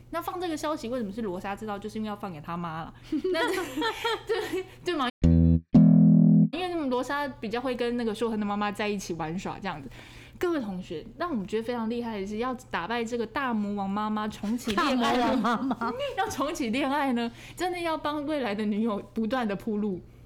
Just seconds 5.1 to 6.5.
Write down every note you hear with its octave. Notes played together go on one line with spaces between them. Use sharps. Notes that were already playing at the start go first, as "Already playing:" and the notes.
E2
E3 G#3 B3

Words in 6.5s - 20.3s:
因为罗莎比较会跟那个硕恒的妈妈在一起玩耍这样子。各位同学，让我们觉得非常厉害的是，要打败这个大魔王妈妈，重启恋爱王妈妈， 要重启恋爱呢，真的要帮未来的女友不断的铺路，